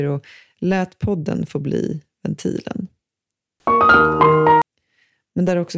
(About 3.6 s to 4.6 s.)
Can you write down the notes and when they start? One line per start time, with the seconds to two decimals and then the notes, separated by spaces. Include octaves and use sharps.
3.67 A#3 C#6
3.81 D#6
3.89 F6
3.94 D#2 D#6
4.20 D#3 C6
4.46 A#5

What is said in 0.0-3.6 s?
och lät podden få bli ventilen.